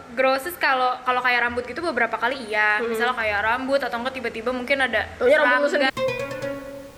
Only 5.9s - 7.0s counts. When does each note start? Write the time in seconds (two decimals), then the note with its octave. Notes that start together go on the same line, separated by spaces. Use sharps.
5.97 C5
6.08 B4
6.19 C#4
6.31 D4
6.42 C#4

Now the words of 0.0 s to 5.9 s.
grossest kalau kalau kayak rambut gitu beberapa kali iya. Misalnya kayak rambut atau enggak tiba-tiba mungkin ada Taunya rambut serangga.